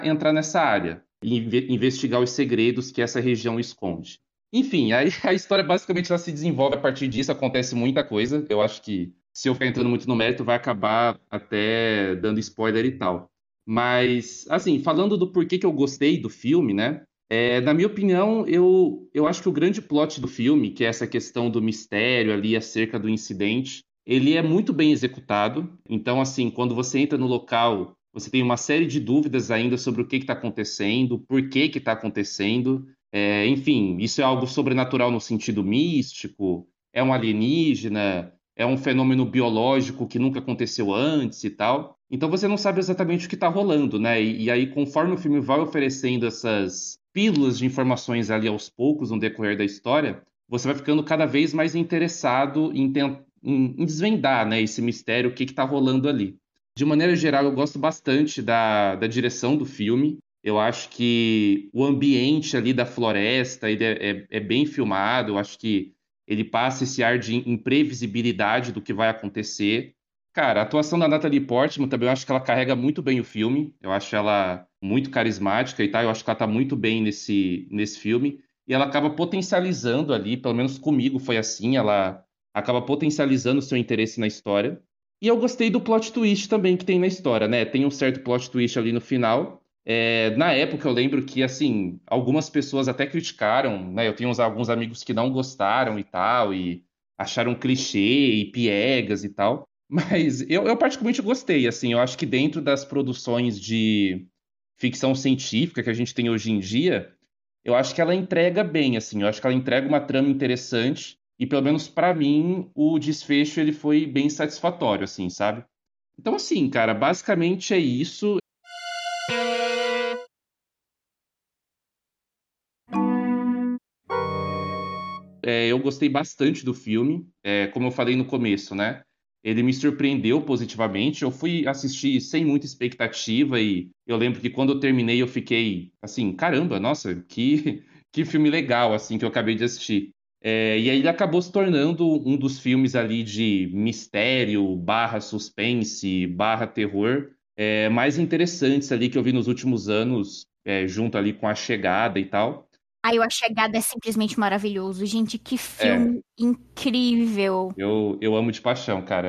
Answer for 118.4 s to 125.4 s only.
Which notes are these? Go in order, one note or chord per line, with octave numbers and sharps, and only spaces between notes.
F5 F#6
A#3 B4
G3 B3 D#4 A5
F#2 D3 G4 A#4 B4 D#5 C#6